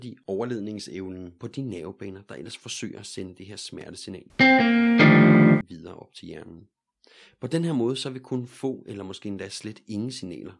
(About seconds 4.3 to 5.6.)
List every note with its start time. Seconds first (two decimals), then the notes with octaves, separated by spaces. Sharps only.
4.41 C4
4.60 A#3
4.99 D3 D#3 F3 G3 A3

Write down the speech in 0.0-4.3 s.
de overledningsevnen på de nervebaner, der ellers forsøger at sende det her smertesignal